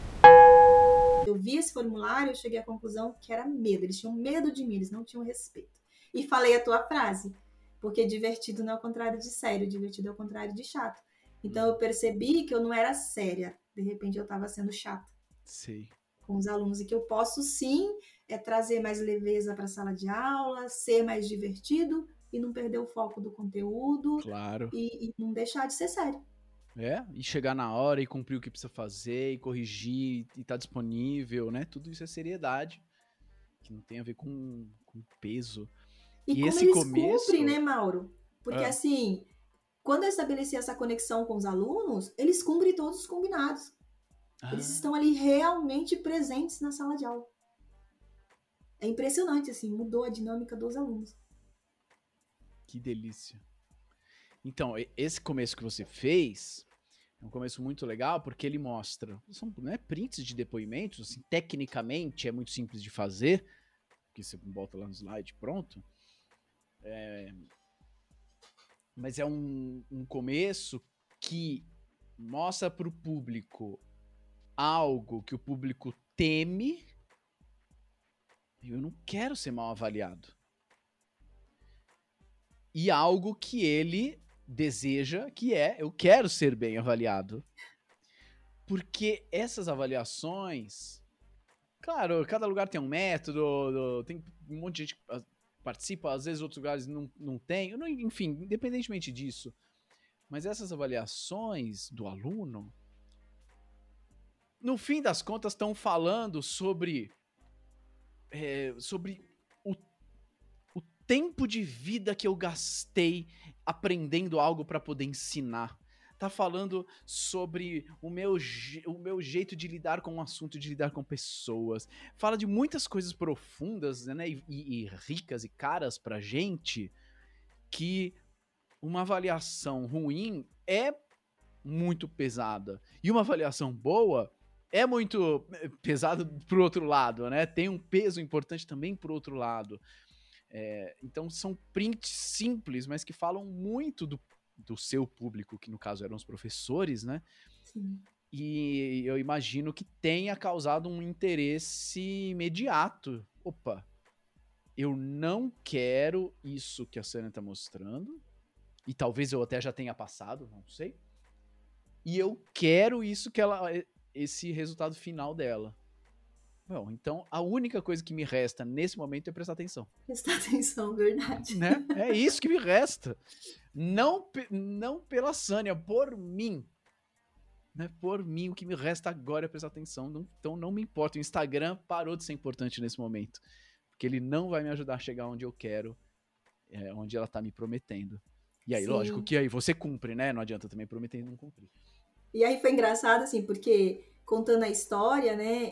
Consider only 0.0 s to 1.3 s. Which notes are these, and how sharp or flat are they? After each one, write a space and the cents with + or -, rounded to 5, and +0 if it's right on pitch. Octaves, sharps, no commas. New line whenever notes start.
B4 +15 G#5 +0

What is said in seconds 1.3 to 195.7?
eu vi esse formulário, eu cheguei à conclusão que era medo. Eles tinham medo de mim, eles não tinham respeito. E falei a tua frase, porque divertido não é o contrário de sério, divertido é o contrário de chato. Então eu percebi que eu não era séria. De repente eu estava sendo chata Sei. com os alunos e que eu posso sim é trazer mais leveza para a sala de aula, ser mais divertido e não perder o foco do conteúdo Claro. e, e não deixar de ser sério. É, e chegar na hora e cumprir o que precisa fazer, e corrigir, e tá disponível, né? Tudo isso é seriedade, que não tem a ver com, com peso. E, E como esse eles começo- cumprem, né, Mauro? Porque Ah. assim, quando eu estabeleci essa conexão com os alunos, eles cumprem todos os combinados. Eles Ah, estão ali realmente presentes na sala de aula. É impressionante, assim, mudou a dinâmica dos alunos. Que delícia. Então, esse começo que você fez é um começo muito legal porque ele mostra, são né, prints de depoimentos, assim, tecnicamente é muito simples de fazer, porque você bota lá no slide pronto. É, mas é um, um começo que mostra para o público algo que o público teme. Eu não quero ser mal avaliado e algo que ele deseja, que é eu quero ser bem avaliado. Porque essas avaliações, claro, cada lugar tem um método, do- tem um monte de gente que participa, às vezes outros lugares não, não tem, enfim, independentemente disso. Mas essas avaliações do aluno, no fim das contas, estão falando sobre, é, sobre o o tempo de vida que eu gastei aprendendo algo para poder ensinar. Tá falando sobre o meu, o meu jeito de lidar com o assunto, de lidar com pessoas. Fala de muitas coisas profundas, né? E- e ricas e caras pra gente que uma avaliação ruim é muito pesada. E uma avaliação boa é muito pesada pro outro lado, né? Tem um peso importante também pro outro lado. É, então são prints simples, mas que falam muito do, do seu público, que no caso eram os professores, né? Sim. E eu imagino que tenha causado um interesse imediato. Opa, eu não quero isso que a Sânia tá mostrando. E talvez eu até já tenha passado, não sei. E eu quero isso que ela. Esse resultado final dela. Bom, então a única coisa que me resta nesse momento é prestar atenção Prestar atenção, verdade. né? É isso que me resta. Não, pe- não pela Sânia, por mim. Né? Por mim, o que me resta agora é prestar atenção. Não- então não me importa. O Instagram parou de ser importante nesse momento. Porque ele não vai me ajudar a chegar onde eu quero, é, onde ela tá me prometendo. E aí, Sim. lógico que aí você cumpre, né? Não adianta também prometer e não cumprir. E aí foi engraçado, assim, porque contando a história, né,